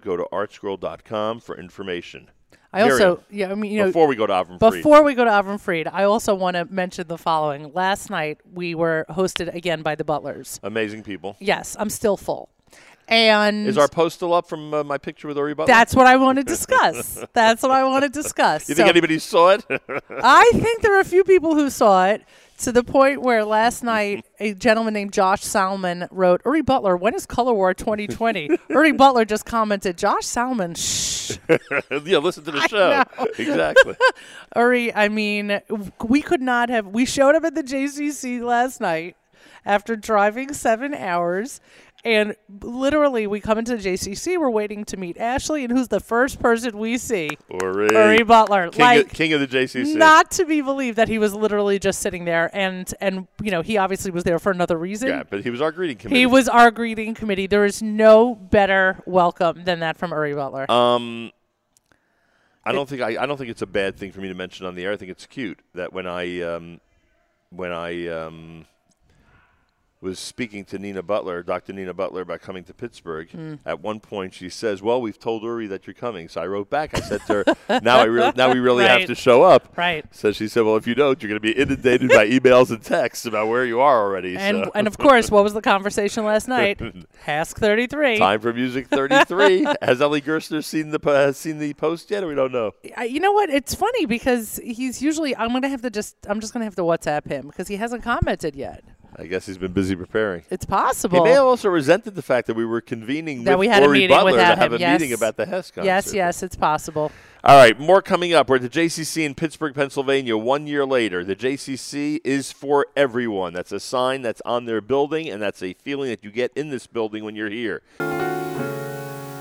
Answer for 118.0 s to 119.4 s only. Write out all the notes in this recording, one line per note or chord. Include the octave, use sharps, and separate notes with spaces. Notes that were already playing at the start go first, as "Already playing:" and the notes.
Already playing: D#3 A3 C#4 F4
F4
F#4
C#3 A3 C#4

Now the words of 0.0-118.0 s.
Go to artscroll.com for information. I Miriam, also, yeah, I mean, you know, before we go to Avram Fried. Before we go to Avram Fried, I also want to mention the following. Last night we were hosted again by the Butlers. Amazing people. Yes, I'm still full. And Is our post still up from uh, my picture with Ori Butler? that's what I want to discuss. that's what I want to discuss. you think anybody saw it? I think there are a few people who saw it to the point where last night a gentleman named Josh Salmon wrote, Uri Butler, when is Color War 2020? Uri Butler just commented, Josh Salmon, shh. yeah, listen to the show. Exactly. Uri, I mean, we could not have. We showed up at the JCC last night after driving seven hours. And literally, we come into the JCC. We're waiting to meet Ashley, and who's the first person we see? Ori. Uri Butler. King, like, of, king of the JCC. not to be believed that he was literally just sitting there, and and you know he obviously was there for another reason. yeah, but he was our greeting committee. He was our greeting committee. There is no better welcome than that from Uri Butler. Um, I don't think I, I don't think it's a bad thing for me to mention on the air. I think it's cute that when I um, when I um, was speaking to Nina Butler, Dr. Nina Butler, about coming to Pittsburgh. Hmm. At one point, she says, "Well, we've told Uri that you're coming." So I wrote back. I said to her, "Now I really, now we really have to show up." right. So she said, "Well, if you don't, you're going to be inundated by emails and texts about where you are already." And so. and of course, what was the conversation last night? HASC thirty three. Time for Music 33. Has Eli Gerstner seen the has seen the post yet, or we don't know? You know what? It's funny because he's usually. I'm gonna have to just. I'm just gonna have to WhatsApp him because he hasn't commented yet. I guess he's been busy preparing. It's possible. He may have also resented the fact that we were convening That with we had a meeting Butler to have him, a yes. meeting about the HASC concert. yes, yes, it's possible. All right, more coming up. We're at the JCC in Pittsburgh, Pennsylvania. One year later, the JCC is for everyone. That's a sign that's on their building, and that's a feeling that you get in this building when you're here.